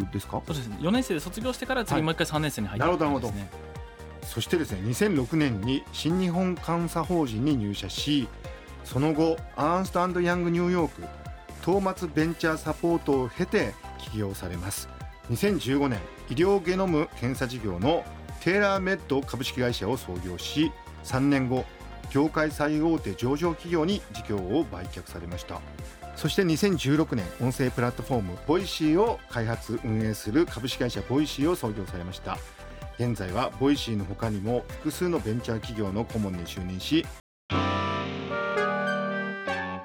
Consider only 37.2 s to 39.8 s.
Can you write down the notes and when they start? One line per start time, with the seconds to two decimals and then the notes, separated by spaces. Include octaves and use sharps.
37.51 F#2 D3 G3 A#3 C4 E4 D5
38.31 A#4 D5
38.56 G#4 F#5
38.86 G6
39.09 G4
39.47 F#2 C#5 G5 A5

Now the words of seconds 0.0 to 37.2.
ですか？そうです4年生で卒業してから次もう一回3年生に入った、はい、なるほどなるほど。そしてですね2006年に新日本監査法人に入社し その後アーンストヤングニューヨークトーマツベンチャーサポートを経て起業されます。2015年 医療ゲノム検査事業のテーラーメッド株式会社を創業し 3年後 業界最大手上場企業に事業を売却されました。そして2016年音声プラットフォーム Voicy を開発運営する株式会社 Voicy を創業されました。現在は Voicy の他にも複数のベンチャー企業の顧問に就任し